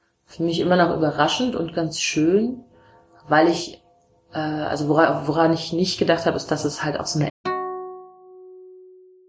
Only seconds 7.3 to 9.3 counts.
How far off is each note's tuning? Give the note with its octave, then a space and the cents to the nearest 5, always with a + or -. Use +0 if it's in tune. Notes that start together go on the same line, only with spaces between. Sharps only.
F#4 +0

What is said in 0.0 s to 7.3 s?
für mich immer noch überraschend und ganz schön, weil ich äh, also woran, woran ich nicht gedacht habe, ist, dass es halt auch so eine